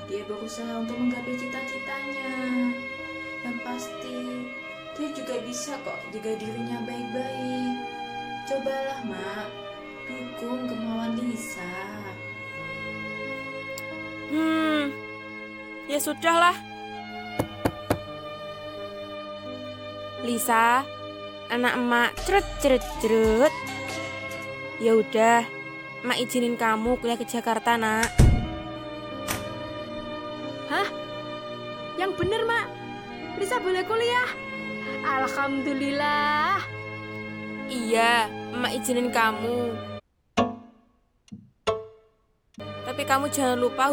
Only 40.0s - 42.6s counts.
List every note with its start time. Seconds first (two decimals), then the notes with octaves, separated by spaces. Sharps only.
40.37 A3 B3 D4 F4 C#5 D5
41.67 A4 C5 E5 C#6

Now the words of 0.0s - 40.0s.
dia berusaha untuk menggapai cita-citanya. Yang pasti dia juga bisa kok jaga dirinya baik-baik. Cobalah mak, dukung kemauan Lisa. Hmm, ya sudahlah. Lisa, anak emak cerut cerut cerut. Ya udah, emak izinin kamu kuliah ke Jakarta, Nak. Hah? Yang bener mak, Lisa boleh kuliah. Alhamdulillah. Iya, emak izinin kamu.